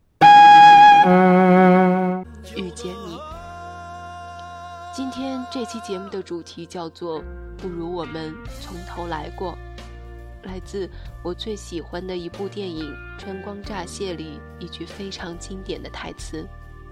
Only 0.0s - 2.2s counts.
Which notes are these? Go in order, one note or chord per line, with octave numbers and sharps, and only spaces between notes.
G#5
F#3